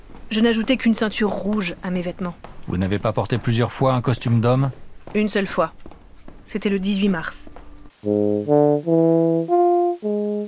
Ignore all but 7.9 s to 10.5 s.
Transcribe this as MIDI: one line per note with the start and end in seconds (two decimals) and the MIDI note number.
8.05 8.41 44
8.48 8.75 50
8.86 9.42 52
9.50 9.91 65
10.04 10.43 56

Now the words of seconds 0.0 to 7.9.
Je n'ajoutais qu'une ceinture rouge à mes vêtements. Vous n'avez pas porté plusieurs fois un costume d'homme? Une seule fois. C'était le 18 mars.